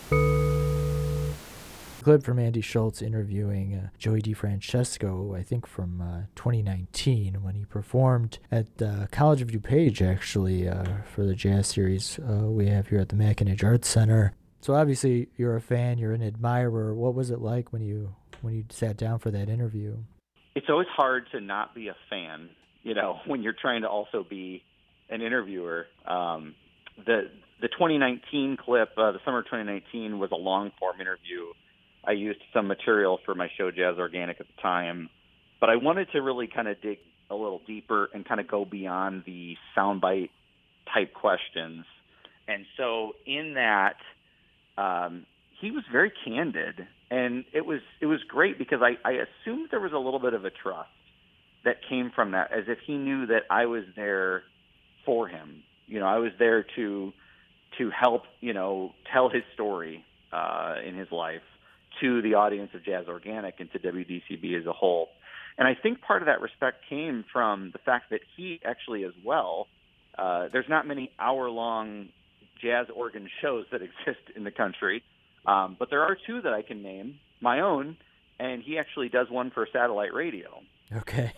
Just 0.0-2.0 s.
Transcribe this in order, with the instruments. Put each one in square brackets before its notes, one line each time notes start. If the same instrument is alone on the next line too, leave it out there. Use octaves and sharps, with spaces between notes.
[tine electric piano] C2 D3 A4 B4 D#6 C#7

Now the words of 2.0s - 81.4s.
clip from Andy Schultz interviewing uh, Joey DeFrancesco, I think from uh, 2019, when he performed at uh, College of DuPage, actually, uh, for the jazz series uh, we have here at the McAninch Arts Center. So obviously, you're a fan, you're an admirer. What was it like when you when you sat down for that interview? It's always hard to not be a fan, you know, when you're trying to also be an interviewer. Um, the the 2019 clip, uh, the summer 2019, was a long form interview. I used some material for my show Jazz Organic at the time, but I wanted to really kind of dig a little deeper and kind of go beyond the soundbite type questions. And so in that, um, he was very candid, and it was it was great because I, I assumed there was a little bit of a trust that came from that, as if he knew that I was there for him. You know, I was there to to help you know tell his story uh, in his life to the audience of Jazz Organic and to WDCB as a whole. And I think part of that respect came from the fact that he actually, as well, uh, there's not many hour long jazz organ shows that exist in the country, um, but there are two that I can name my own, and he actually does one for satellite radio. Okay.